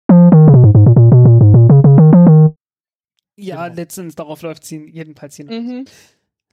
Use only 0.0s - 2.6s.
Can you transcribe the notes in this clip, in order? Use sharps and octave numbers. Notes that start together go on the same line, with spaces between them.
F3
D#3
C#3
B2
G#2
G#2
A#2
A#2
B2
A#2
G#2
A#2
C#3
C#3
D#3
F3
D#3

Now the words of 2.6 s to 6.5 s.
Ja, genau. letztens darauf läuft sie jedenfalls hin. Mhm.